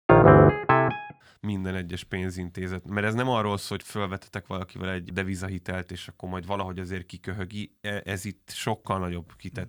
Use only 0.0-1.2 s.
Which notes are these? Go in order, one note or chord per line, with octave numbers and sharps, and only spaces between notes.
A#1 D#3 F4 C#5
G1 D2 E3 C4
G#4
C3 E4 A4 G#5
G#5